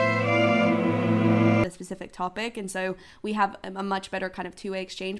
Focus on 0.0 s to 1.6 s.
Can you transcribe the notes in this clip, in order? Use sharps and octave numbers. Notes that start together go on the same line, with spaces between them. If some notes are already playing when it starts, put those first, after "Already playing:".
Already playing: A2 F3 B3 E4 C5 E5
D5 F5
D5 F5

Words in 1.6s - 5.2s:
a specific topic. And so we have a much better kind of two way exchange.